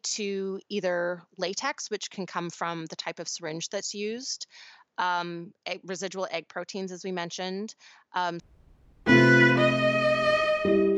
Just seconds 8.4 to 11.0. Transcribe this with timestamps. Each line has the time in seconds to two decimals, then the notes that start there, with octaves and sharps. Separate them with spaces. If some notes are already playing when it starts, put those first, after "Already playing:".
9.07 C3 A3 F4 B4
9.58 D#5
10.65 G3 E4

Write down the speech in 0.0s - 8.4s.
to either latex, which can come from the type of syringe that's used, um, egg, residual egg proteins, as we mentioned. Um,